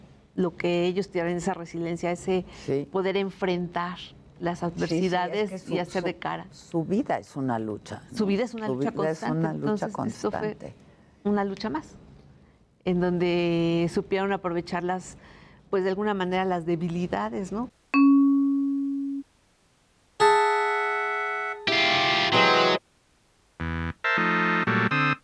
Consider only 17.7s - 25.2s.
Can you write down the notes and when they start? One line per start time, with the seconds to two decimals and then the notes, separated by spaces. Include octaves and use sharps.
17.94 C#4
20.20 G#4 E5 F#5 A5
21.68 E4 F4 G4
22.33 C3 E3 F#3 G#3 C5 G5
23.60 E2
24.04 A#4 C5 E5 A5
24.17 F3 A3 D#4
24.67 A#2 F#3 G3 A3
24.91 D3 C4 D#6 E6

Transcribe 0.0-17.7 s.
lo que ellos tienen esa resiliencia, ese poder enfrentar las adversidades Sí, sí, es que su- y hacer de cara. Su vida es una lucha. Su vida es una Su lucha vida constante. Es una lucha entonces, eso fue constante. una lucha más, en donde supieron aprovechar las, pues de alguna manera las debilidades ¿no?